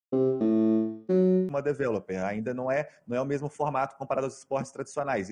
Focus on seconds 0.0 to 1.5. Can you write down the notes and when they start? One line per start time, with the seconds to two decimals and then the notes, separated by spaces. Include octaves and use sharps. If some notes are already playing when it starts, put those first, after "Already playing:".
0.13 C3
0.40 A2
1.09 F#3